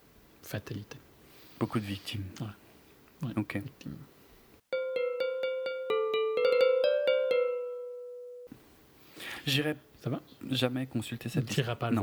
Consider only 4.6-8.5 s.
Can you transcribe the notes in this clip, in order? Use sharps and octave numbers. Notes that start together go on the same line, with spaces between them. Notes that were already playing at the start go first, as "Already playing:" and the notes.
C5
B4
C5
C5
C5
A4
A4
B4
C5
B4
C5
D5
C5
B4